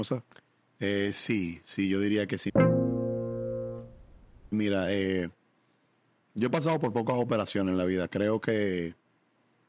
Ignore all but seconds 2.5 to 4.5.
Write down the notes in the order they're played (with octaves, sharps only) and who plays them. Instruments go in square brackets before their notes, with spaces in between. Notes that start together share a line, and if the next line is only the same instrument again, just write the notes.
[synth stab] A#1 E3 C4 [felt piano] A#2 C5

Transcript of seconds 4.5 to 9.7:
Mira, eh, yo he pasado por pocas operaciones en la vida. Creo que,